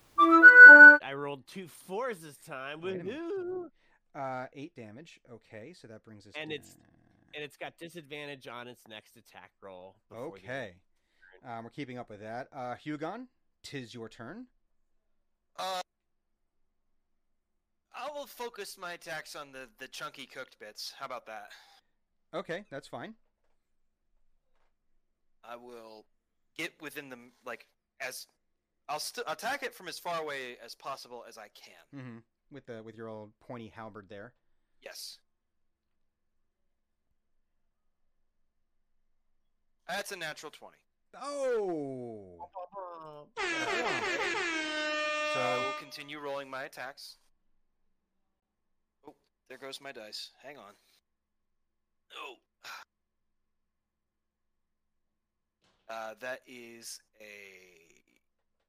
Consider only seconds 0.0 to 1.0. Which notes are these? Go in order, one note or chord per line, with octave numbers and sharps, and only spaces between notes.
E4 D6
E6
B4 F#6
F#6
D4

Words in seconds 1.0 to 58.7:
I rolled two fours this time. Wait. Woohoo! Uh, eight damage. Okay, so that brings us. And it's- and it's got disadvantage on its next attack roll. Okay. Um, we're keeping up with that. Uh, Hugon, tis your turn. Uh, I will focus my attacks on the the chunky cooked bits. How about that? Okay, that's fine. I will get within the like as I'll st- attack it from as far away as possible as I can. Mm-hmm. With the with your old pointy halberd there. Yes. That's a natural twenty. Oh. So I will continue rolling my attacks. Oh, there goes my dice. Hang on. Oh. Uh, that is a